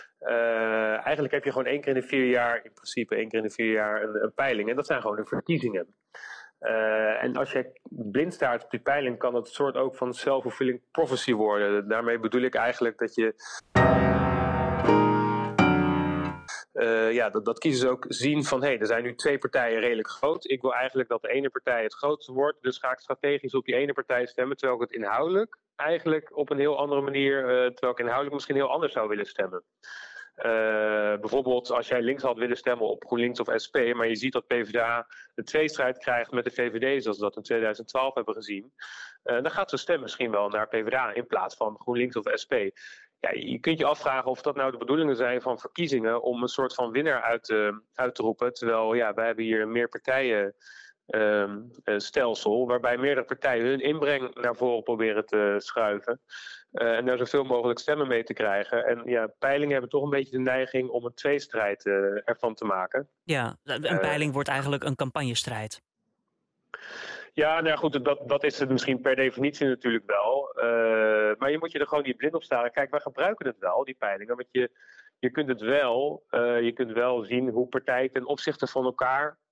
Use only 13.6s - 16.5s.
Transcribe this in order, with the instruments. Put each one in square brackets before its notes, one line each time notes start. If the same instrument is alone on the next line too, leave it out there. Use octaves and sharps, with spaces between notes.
[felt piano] E1 C#2 F#2 C3 D#5 A#6
A#2 D#3 G#3 D#4 G#4 A#4
F2 D3 F#3 F#5 F6 D7